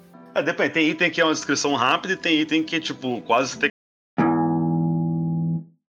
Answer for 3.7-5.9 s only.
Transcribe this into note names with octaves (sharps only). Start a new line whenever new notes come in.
E2 G#2 E3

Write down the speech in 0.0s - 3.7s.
É, depende. Tem item que é uma descrição rápida e tem item que, tipo, quase você tem